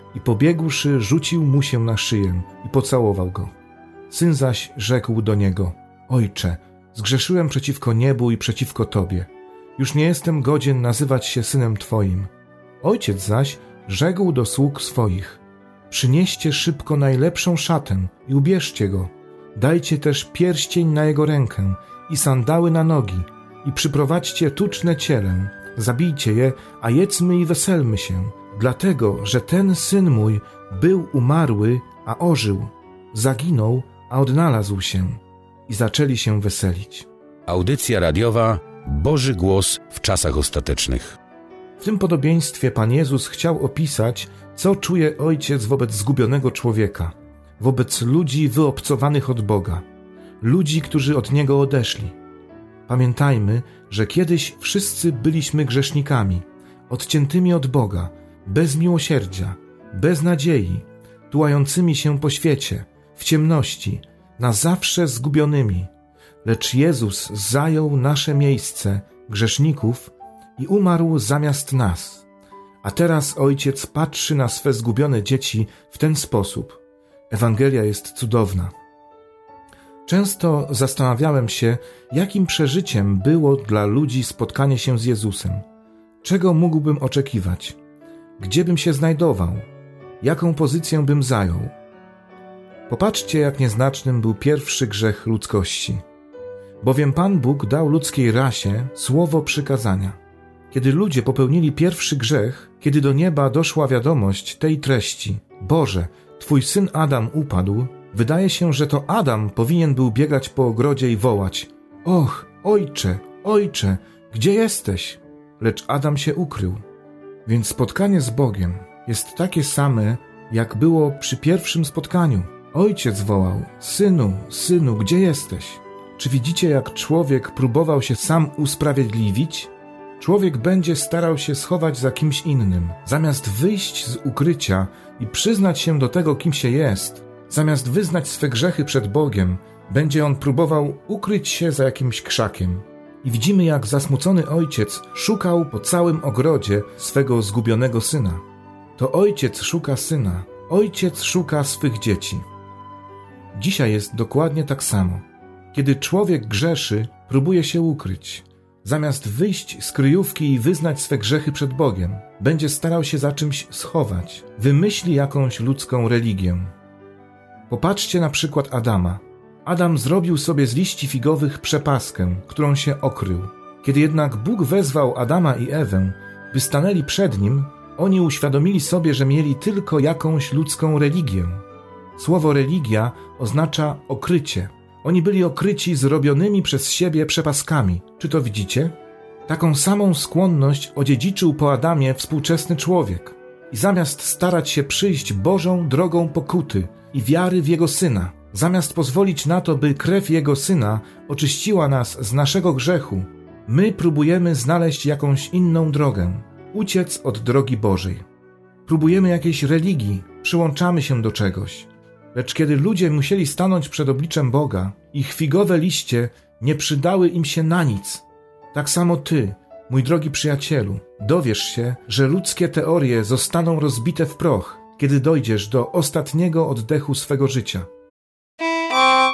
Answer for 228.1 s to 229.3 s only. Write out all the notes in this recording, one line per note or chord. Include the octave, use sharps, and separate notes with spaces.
E4
C4 C#6 D6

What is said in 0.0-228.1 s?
i pobiegłszy, rzucił mu się na szyję i pocałował go. Syn zaś rzekł do niego: Ojcze, zgrzeszyłem przeciwko niebu i przeciwko Tobie. Już nie jestem godzien nazywać się synem Twoim. Ojciec zaś rzekł do sług swoich: Przynieście szybko najlepszą szatę i ubierzcie go. Dajcie też pierścień na jego rękę i sandały na nogi i przyprowadźcie tuczne ciele. Zabijcie je, a jedzmy i weselmy się, dlatego, że ten syn mój był umarły, a ożył, zaginął, a odnalazł się. I zaczęli się weselić. Audycja radiowa Boży Głos w czasach ostatecznych. W tym podobieństwie Pan Jezus chciał opisać, co czuje Ojciec wobec zgubionego człowieka, wobec ludzi wyobcowanych od Boga, ludzi, którzy od Niego odeszli. Pamiętajmy, że kiedyś wszyscy byliśmy grzesznikami, odciętymi od Boga, bez miłosierdzia, bez nadziei, tułającymi się po świecie, w ciemności, na zawsze zgubionymi. Lecz Jezus zajął nasze miejsce, grzeszników, i umarł zamiast nas. A teraz ojciec patrzy na swe zgubione dzieci w ten sposób. Ewangelia jest cudowna. Często zastanawiałem się, jakim przeżyciem było dla ludzi spotkanie się z Jezusem. Czego mógłbym oczekiwać? Gdzie bym się znajdował? Jaką pozycję bym zajął? Popatrzcie, jak nieznacznym był pierwszy grzech ludzkości. Bowiem Pan Bóg dał ludzkiej rasie słowo przykazania. Kiedy ludzie popełnili pierwszy grzech, kiedy do nieba doszła wiadomość tej treści: Boże, Twój syn Adam upadł, wydaje się, że to Adam powinien był biegać po ogrodzie i wołać: Och, ojcze, ojcze, gdzie jesteś? Lecz Adam się ukrył. Więc spotkanie z Bogiem jest takie same, jak było przy pierwszym spotkaniu. Ojciec wołał: Synu, synu, gdzie jesteś? Czy widzicie, jak człowiek próbował się sam usprawiedliwić? Człowiek będzie starał się schować za kimś innym, zamiast wyjść z ukrycia i przyznać się do tego, kim się jest. Zamiast wyznać swe grzechy przed Bogiem, będzie on próbował ukryć się za jakimś krzakiem. I widzimy, jak zasmucony ojciec szukał po całym ogrodzie swego zgubionego syna. To ojciec szuka syna, ojciec szuka swych dzieci. Dzisiaj jest dokładnie tak samo. Kiedy człowiek grzeszy, próbuje się ukryć Zamiast wyjść z kryjówki i wyznać swe grzechy przed Bogiem, będzie starał się za czymś schować. Wymyśli jakąś ludzką religię. Popatrzcie na przykład Adama. Adam zrobił sobie z liści figowych przepaskę, którą się okrył. Kiedy jednak Bóg wezwał Adama i Ewę, by stanęli przed nim, oni uświadomili sobie, że mieli tylko jakąś ludzką religię. Słowo religia oznacza okrycie, oni byli okryci zrobionymi przez siebie przepaskami. Czy to widzicie? Taką samą skłonność odziedziczył po Adamie współczesny człowiek. I zamiast starać się przyjść Bożą drogą pokuty i wiary w Jego Syna, zamiast pozwolić na to, by krew Jego Syna oczyściła nas z naszego grzechu, my próbujemy znaleźć jakąś inną drogę, uciec od drogi Bożej. Próbujemy jakiejś religii, przyłączamy się do czegoś, Lecz kiedy ludzie musieli stanąć przed obliczem Boga, ich figowe liście nie przydały im się na nic. Tak samo ty, mój drogi przyjacielu, dowiesz się, że ludzkie teorie zostaną rozbite w proch, kiedy dojdziesz do ostatniego oddechu swego życia.